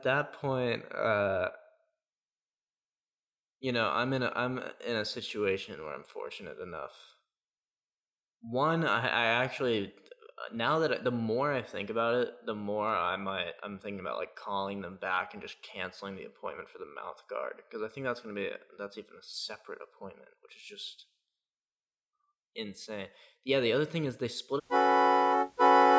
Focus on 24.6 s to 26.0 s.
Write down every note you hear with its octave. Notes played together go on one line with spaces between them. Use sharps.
C#4 F#4 A4 B4 B5
C#4 F#4 A4 B4 B5